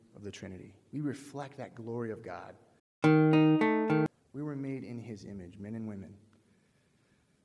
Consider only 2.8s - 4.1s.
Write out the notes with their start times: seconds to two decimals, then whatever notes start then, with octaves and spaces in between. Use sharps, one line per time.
3.04 D#3
3.33 D#4
3.61 A3
3.90 D#3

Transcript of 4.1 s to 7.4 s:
We were made in his image, men and women.